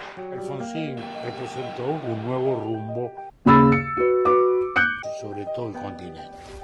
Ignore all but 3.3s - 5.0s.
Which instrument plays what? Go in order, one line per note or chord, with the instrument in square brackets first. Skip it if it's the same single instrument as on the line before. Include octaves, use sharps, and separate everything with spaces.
[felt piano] D#2 C#3 B5 E6 A6
C#7
F#4 B4
F#4 B4 D6
F#6 G6 C#7